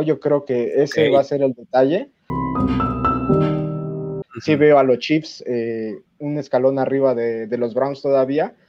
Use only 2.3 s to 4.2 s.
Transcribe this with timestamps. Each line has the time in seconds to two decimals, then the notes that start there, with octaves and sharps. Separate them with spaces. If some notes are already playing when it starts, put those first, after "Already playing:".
Already playing: C2 C3 E3 B3 B5 C6
2.55 C2 B2 F#3 B3 D#6
2.80 E6
3.05 E6
3.29 D#3 G3